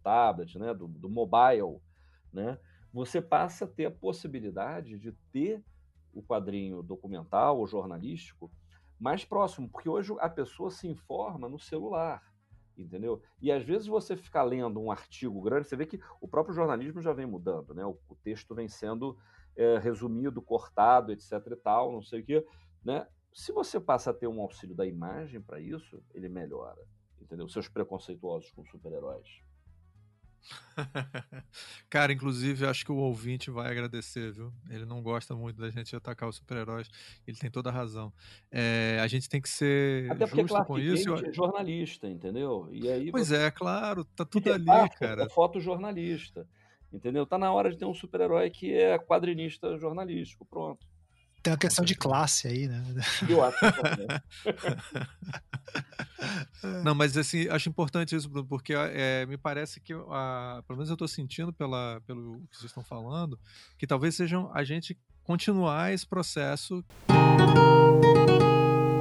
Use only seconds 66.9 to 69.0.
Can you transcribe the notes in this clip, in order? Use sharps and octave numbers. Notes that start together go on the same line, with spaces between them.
C3 D#3 G#4
F#4
G#4
A#4
A#4
G#4
F#4
G#4